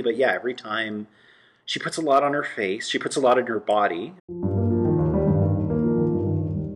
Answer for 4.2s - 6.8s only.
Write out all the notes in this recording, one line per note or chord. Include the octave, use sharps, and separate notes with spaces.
F3
G2
A#3
F3
D#3
D#2
G3
G2
D#3
D#2
A#3
F3
D#3
G2
D#3
D#2
G3